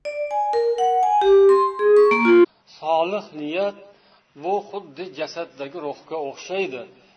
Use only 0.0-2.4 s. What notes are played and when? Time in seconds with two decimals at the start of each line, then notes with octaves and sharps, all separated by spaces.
0.05 D5
0.31 G#5
0.53 A#4
0.78 F#5
1.03 G#5
1.21 G4
1.49 C6
1.79 G#4
1.97 C#6
2.11 A#3
2.25 F4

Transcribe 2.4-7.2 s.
solih niyat bu xuddi jasaddagi ruhga o'xshaydi.